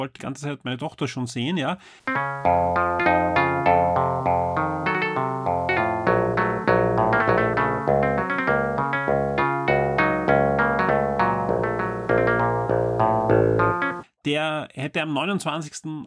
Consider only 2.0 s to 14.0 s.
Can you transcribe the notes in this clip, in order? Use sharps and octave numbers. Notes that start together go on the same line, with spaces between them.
C4
C#3 C#4
F2
F3
F4
F2 D#4
C#3 F4
F2 A4
C3
F2
D#3
F#3 A4
F#4
A4
C3
F2
F#4
A2 F4
A#1 F#3
F#3 A3
A#1 F#3
A2
A#3
A3
A#1 F#3
A3
C#3 A3
C#2
C4
F#3
C#4
C4
C#2 A#3
C#3
C#4
C#2
C#3 F4
C#2 F#4
F#3 D#4
C#2 C#4
C#3 A#3
F#3
C#2 A3
A#2 F#3
A#1
A3
F#3
A#1 A#3
C4
A#3
A#2
A#1
A2
A1
F3
C#4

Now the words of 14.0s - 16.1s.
Der hätte am 29.